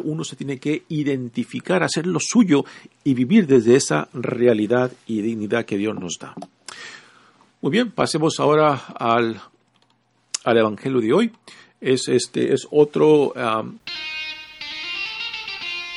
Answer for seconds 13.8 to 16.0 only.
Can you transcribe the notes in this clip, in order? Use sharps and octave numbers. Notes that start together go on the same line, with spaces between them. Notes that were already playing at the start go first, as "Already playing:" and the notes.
F4
D#4
D4
D#4
F4
G4
A4
A#4
A4
G4
F4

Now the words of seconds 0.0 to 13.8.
uno se tiene que identificar, hacer lo suyo y vivir desde esa realidad y dignidad que Dios nos da. Muy bien, pasemos ahora al, al Evangelio de hoy. Es, este, es otro